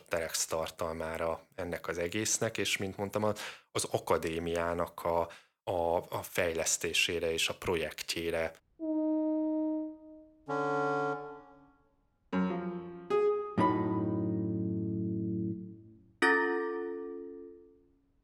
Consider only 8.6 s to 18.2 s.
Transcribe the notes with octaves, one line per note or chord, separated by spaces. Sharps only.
D#4
D3 C#4
F#2
F3
G#4
F#2 A2 D#4 B5
C#4 F4 A4 D6 A6 A#6